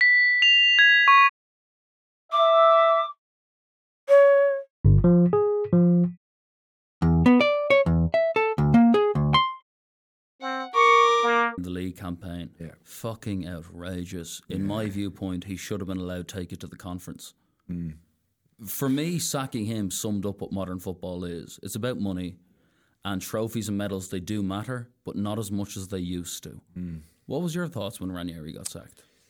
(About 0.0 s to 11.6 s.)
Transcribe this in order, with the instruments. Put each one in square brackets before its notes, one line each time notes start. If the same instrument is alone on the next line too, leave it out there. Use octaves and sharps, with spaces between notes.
[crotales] B6
F7
G#6
C#6
[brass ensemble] E5 [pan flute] D6
[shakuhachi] C#5
[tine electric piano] G1
F3
G#4
F3
[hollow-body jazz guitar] E2
B3
D5
C#5
E2
E5
A4
D2
A#3
G#4
D2
C6
[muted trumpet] C4 [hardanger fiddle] F#5
[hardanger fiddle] A#4 D6 [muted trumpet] C#6
[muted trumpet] A#3